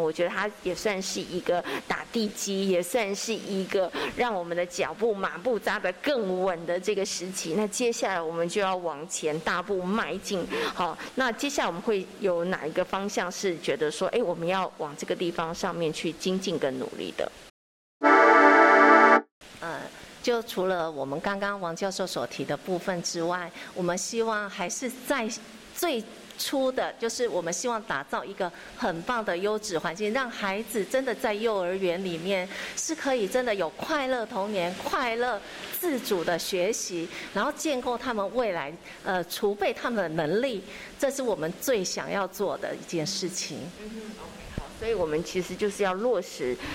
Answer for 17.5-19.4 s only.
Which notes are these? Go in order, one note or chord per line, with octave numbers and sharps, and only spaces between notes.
A#3 D4 E4 G4 A4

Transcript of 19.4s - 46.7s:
呃，就除了我们刚刚王教授所提的部分之外，我们希望还是在最。出的就是我们希望打造一个很棒的优质环境，让孩子真的在幼儿园里面是可以真的有快乐童年、快乐自主的学习，然后建构他们未来呃储备他们的能力，这是我们最想要做的一件事情。所以我们其实就是要落实